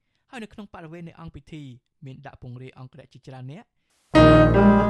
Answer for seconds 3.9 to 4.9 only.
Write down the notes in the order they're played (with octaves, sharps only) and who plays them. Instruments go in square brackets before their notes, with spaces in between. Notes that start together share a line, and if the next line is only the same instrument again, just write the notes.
[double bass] A#1 D#3 [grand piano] D#4
[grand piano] G3 [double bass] G#3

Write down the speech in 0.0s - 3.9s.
ហើយនៅក្នុងបរិវេណនៃអង្គពិធីមានដាក់ពង្រាយអង្គរៈជាច្រើនអ្នក